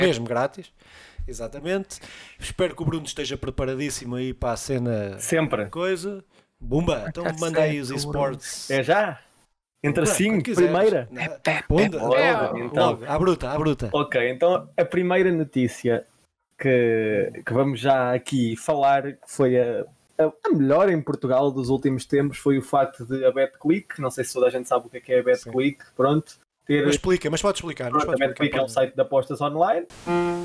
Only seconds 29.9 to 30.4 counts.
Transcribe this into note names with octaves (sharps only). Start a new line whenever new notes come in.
F3